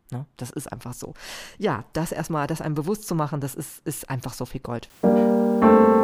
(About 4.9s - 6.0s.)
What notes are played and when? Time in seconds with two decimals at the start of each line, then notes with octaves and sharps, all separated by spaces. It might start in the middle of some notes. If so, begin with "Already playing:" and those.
5.03 G3 A#3
5.62 A3 C4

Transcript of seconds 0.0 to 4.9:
Ne? Das ist einfach so. Ja, das erstmal, das einem bewusst zu machen, das ist, ist einfach so viel Gold